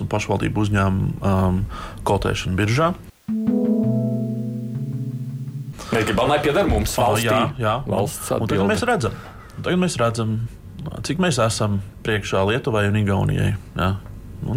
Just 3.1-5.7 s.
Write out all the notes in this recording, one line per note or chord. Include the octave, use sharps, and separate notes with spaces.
A3
G#3 B3
A3
B2
C#3
B2
C#3
C#3
D3